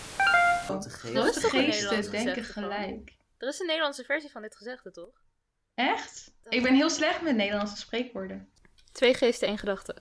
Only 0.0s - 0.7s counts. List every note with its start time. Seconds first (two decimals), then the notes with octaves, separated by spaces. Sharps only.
0.20 G5
0.27 F6
0.34 F5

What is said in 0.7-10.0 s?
Grote geesten. Grote geesten denken gelijk. Er is een Nederlandse versie van dit gezegde, toch? Echt? Ik ben heel slecht met Nederlandse spreekwoorden. Twee geesten, één gedachte.